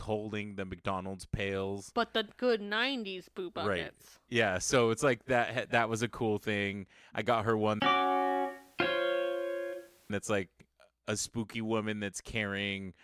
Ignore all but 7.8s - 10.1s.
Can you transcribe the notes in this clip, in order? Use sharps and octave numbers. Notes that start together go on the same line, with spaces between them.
C#4 F#4 D6
F4 C5 C#5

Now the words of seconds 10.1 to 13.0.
that's like a spooky woman that's carrying